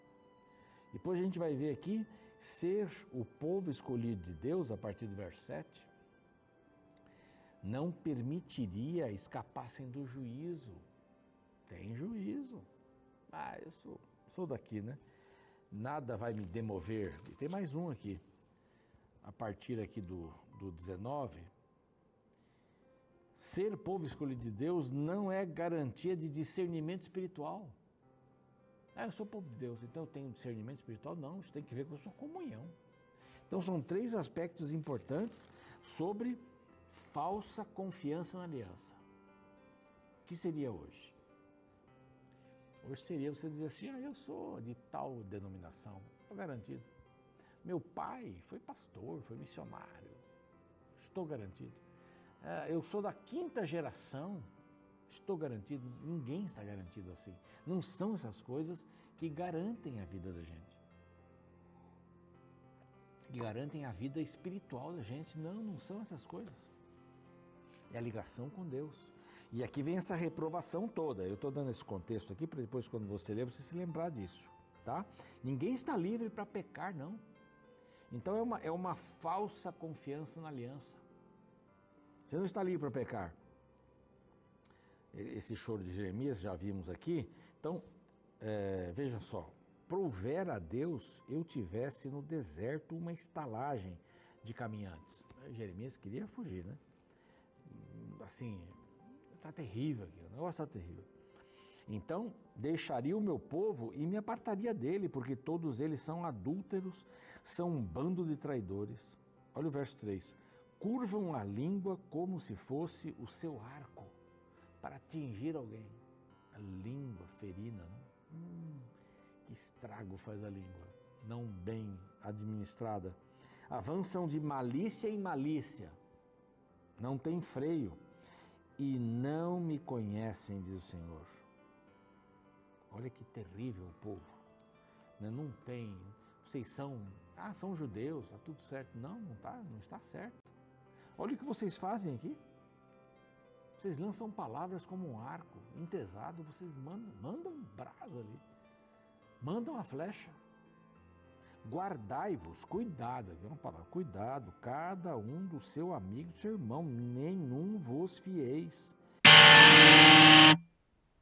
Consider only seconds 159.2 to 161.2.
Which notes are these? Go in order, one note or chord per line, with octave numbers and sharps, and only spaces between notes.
D#3 D4